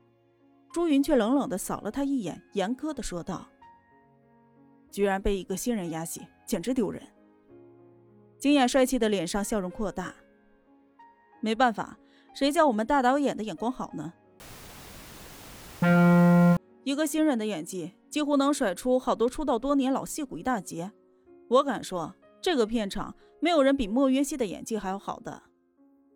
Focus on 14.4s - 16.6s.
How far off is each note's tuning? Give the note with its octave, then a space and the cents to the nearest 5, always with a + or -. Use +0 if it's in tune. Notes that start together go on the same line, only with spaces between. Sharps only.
F3 -5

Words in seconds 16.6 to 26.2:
一个新人的演技，几乎能甩出好多出道多年老戏骨一大截。我敢说，这个片场没有人比莫约西的演技还要好的。